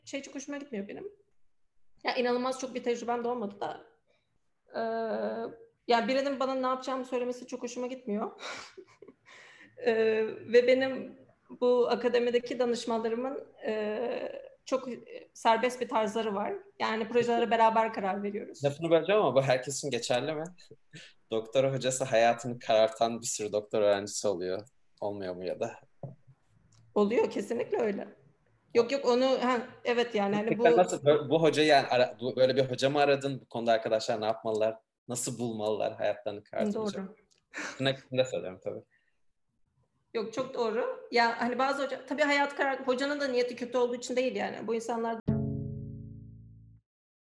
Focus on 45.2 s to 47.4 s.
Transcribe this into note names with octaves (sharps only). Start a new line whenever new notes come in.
A1 F#2 C#3 A3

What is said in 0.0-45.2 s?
şey çok hoşuma gitmiyor benim. Ya inanılmaz çok bir tecrübem de olmadı da. Ee, ya birinin bana ne yapacağımı söylemesi çok hoşuma gitmiyor. ee, ve benim bu akademideki danışmanlarımın e, çok e, serbest bir tarzları var. Yani projelere beraber karar veriyoruz. Lafını böleceğim ama bu herkes için geçerli mi? Doktora hocası hayatını karartan bir sürü doktor öğrencisi oluyor. Olmuyor mu ya da? Oluyor kesinlikle öyle. Yok yok onu ha, evet yani hani bu nasıl bu hocayı yani ara, bu, böyle bir hoca mı aradın? Bu konuda arkadaşlar ne yapmalılar? Nasıl bulmalılar hayatlarını karartmayacak? Doğru. Ne, ne söylüyorum tabii. Yok çok doğru. Ya hani bazı hoca tabii hayat karar hocanın da niyeti kötü olduğu için değil yani. Bu insanlar